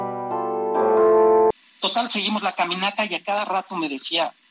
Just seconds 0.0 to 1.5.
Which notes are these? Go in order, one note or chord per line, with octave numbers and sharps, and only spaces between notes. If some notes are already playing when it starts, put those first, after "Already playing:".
Already playing: B2 G3 G4 B4
F4 A4
A2 F3 A3 E4 G4
F4 A4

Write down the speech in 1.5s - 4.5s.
Total, seguimos la caminata y a cada rato me decía,